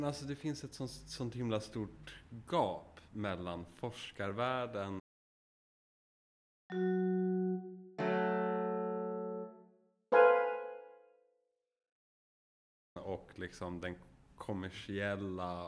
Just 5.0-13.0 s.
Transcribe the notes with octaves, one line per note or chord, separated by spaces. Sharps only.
F#3 F#4
F#3 A3
A4 B4 C5 F5 G#5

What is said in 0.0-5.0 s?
alltså det finns ett sånt, sånt himla stort gap mellan forskarvärlden